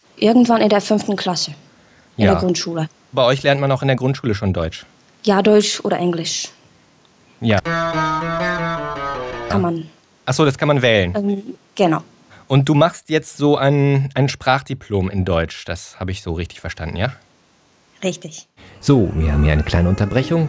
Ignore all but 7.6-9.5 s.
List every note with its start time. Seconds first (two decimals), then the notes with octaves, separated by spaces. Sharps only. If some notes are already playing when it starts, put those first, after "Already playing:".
7.65 E3
7.93 D#3
8.21 E3
8.40 F3
8.58 E3
8.77 D3
8.96 C#3
9.14 B2
9.32 A#2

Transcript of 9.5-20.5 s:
kann man. Ach so, das kann man wählen. Ähm, genau. Und du machst jetzt so ein, ein Sprachdiplom in Deutsch. Das habe ich so richtig verstanden, ja? Richtig. So, wir haben hier eine kleine Unterbrechung.